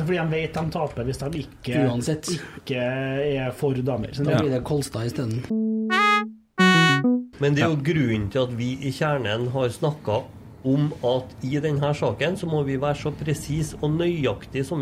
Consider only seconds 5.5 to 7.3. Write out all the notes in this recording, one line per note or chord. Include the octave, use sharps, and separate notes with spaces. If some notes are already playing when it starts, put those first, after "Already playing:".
Already playing: A3
F#4
G#4
F#3 F#4
E3
C#3
B3